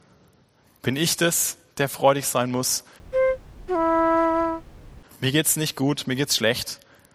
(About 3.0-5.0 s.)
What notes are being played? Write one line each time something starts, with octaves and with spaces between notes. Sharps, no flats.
C5
F#4
E4